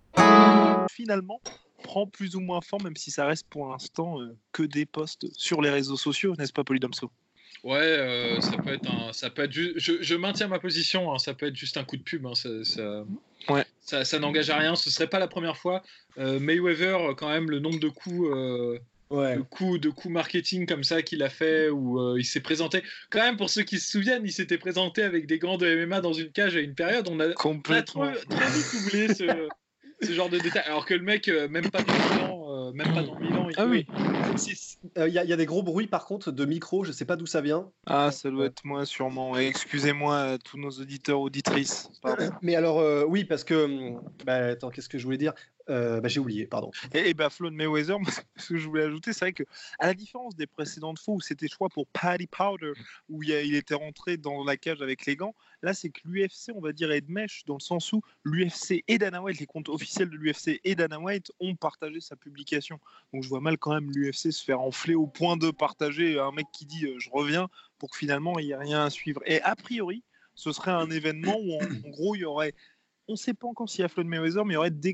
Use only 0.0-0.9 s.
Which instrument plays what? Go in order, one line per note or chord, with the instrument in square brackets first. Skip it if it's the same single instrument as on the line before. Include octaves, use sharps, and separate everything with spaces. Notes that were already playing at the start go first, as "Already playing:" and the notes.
[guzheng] F#3 F#4 G#4 [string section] G#3 A3 E4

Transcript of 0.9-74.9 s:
finalement prend plus ou moins forme, même si ça reste pour l'instant euh, que des posts sur les réseaux sociaux, n'est-ce pas Polydomso? Ouais, euh, ça peut être un, ça peut être ju- je, je maintiens ma position, hein, ça peut être juste un coup de pub, hein, ça, ça, Ouais. ça, ça n'engage à rien, ce serait pas la première fois. Euh, Mayweather, quand même, le nombre de coups, euh, Ouais. de coups, de coups marketing comme ça qu'il a fait, où euh, il s'est présenté. Quand même, pour ceux qui se souviennent, il s'était présenté avec des gants de MMA dans une cage à une période. On a, on a trop, Complètement. trop vite oublié ce, ce genre de détails. Alors que le mec, euh, même pas dans Milan, euh, même pas dans Milan, il Ah oui. Il euh, y, a- y a des gros bruits par contre de micro, je sais pas d'où ça vient. Ah, ça doit être moi sûrement. Et Excusez-moi à tous nos auditeurs, auditrices. Pardon. Mais alors, euh, oui, parce que. hum, Bah, attends, qu'est-ce que je voulais dire? Euh, bah, J'ai oublié, pardon. Et, et bah, Floyd Mayweather, moi, ce que je voulais ajouter, c'est vrai que, à la différence des précédentes fois où c'était, crois, pour Paddy Powder, où il, était rentré dans la cage avec les gants, là, c'est que l'UFC, on va dire, est de mèche, dans le sens où l'UFC et Dana White, les comptes officiels de l'UFC et Dana White ont partagé sa publication. Donc, je vois mal quand même l'UFC se faire enfler au point de partager un mec qui dit euh, je reviens pour que finalement il n'y ait rien à suivre. Et a priori, ce serait un événement où, en gros, il y aurait on ne sait pas encore s'il y a Floyd Mayweather, mais il y aurait des